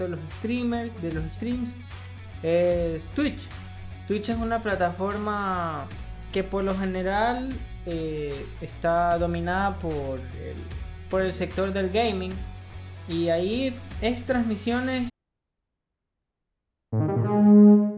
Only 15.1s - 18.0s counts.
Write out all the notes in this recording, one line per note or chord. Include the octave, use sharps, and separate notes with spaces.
A2
D#3
G3
A#2
G#3